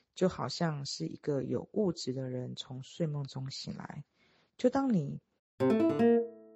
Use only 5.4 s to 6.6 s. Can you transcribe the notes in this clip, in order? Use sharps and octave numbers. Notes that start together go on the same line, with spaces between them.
C3
A3
E4
D3
A#3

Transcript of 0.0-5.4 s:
就好像是一个有物质的人从睡梦中醒来。就当你